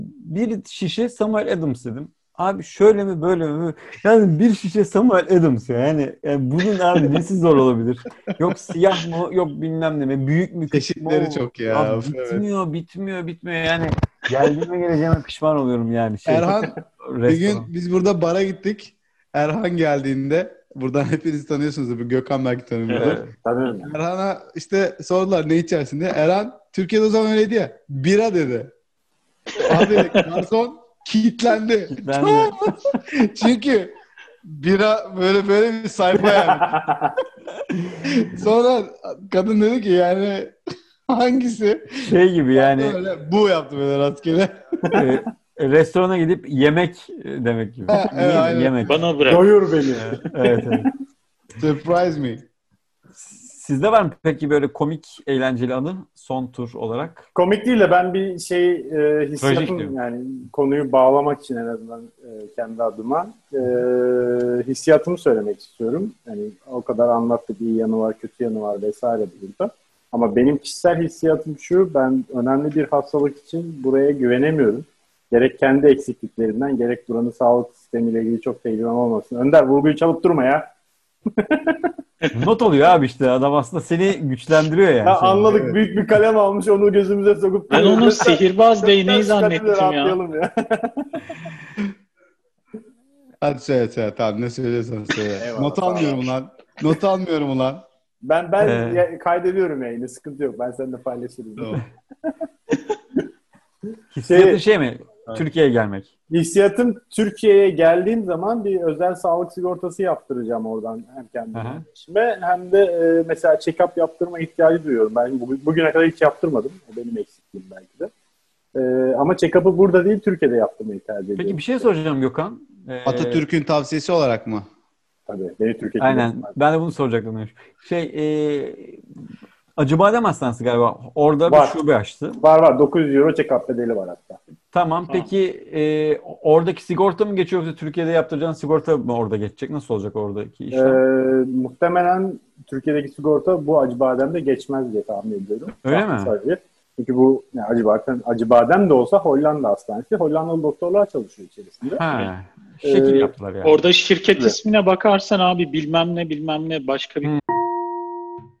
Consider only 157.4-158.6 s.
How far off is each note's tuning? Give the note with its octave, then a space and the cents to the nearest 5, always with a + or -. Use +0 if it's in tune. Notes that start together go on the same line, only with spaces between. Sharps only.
F4 +0 A#5 +20